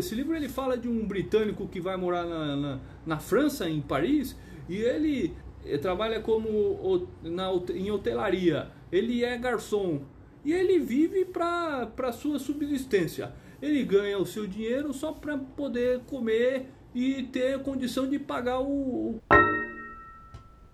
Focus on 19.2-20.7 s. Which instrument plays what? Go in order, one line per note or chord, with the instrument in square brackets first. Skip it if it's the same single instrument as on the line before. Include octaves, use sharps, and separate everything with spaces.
[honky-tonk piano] E6 A#6